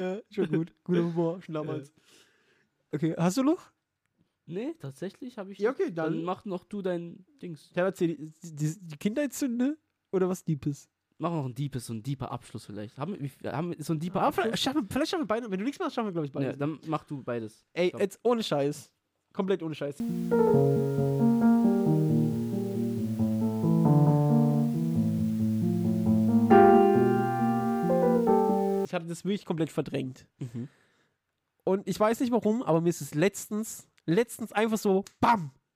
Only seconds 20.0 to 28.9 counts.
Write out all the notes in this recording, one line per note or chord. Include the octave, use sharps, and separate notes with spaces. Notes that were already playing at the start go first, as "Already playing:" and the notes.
Already playing: A#3
F3
A#3 A#4
A4
G#4 A#4
C#3
C#3
C#3
A#3
A#3
G3
D#3
A#2
A#2
G3
A#2
A2
A2
A3
E3
D3
D3
A#3
A#3
E3
A2
A2
A2
F3
A2
A2
A#3
G#3 F4 G4
G#3
B2
B2
A#3
A#3
F3
C5
A#3 B4
A#4
G3 G4 A4
G3